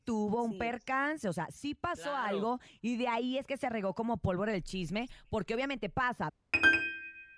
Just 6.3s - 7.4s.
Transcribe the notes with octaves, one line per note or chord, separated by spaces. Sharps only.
D#7
G6
D#7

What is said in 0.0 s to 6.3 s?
tuvo un percance, o sea, sí pasó Claro. algo y de ahí es que se regó como pólvora el chisme, porque obviamente pasa,